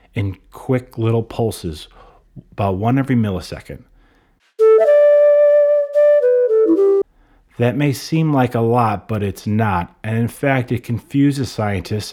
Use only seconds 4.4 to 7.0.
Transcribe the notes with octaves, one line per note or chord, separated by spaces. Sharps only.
A4
E5
D5
D5
B4
A4
E4
G4